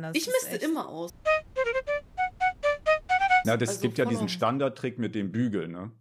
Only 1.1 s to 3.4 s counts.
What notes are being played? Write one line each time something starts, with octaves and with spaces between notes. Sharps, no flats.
D#5
C5
A#4
C5
D5
F#5
F#5
D5
D#5
F#5
G5
F#5